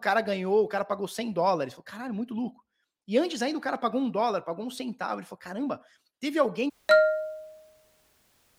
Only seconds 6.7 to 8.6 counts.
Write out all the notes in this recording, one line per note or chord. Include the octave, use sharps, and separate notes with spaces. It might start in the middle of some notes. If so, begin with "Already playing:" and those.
D#5 F6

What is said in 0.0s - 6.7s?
cara ganhou, o cara pagou 100 dólares. Falou, caralho, muito lucro. E antes ainda o cara pagou um dólar, pagou um centavo. Ele falou: caramba, teve alguém